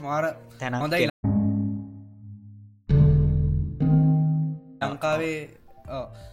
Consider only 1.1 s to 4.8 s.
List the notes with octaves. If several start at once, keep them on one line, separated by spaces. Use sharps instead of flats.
G#2 G#3 C#4
E1 B1 D3
D#3 C4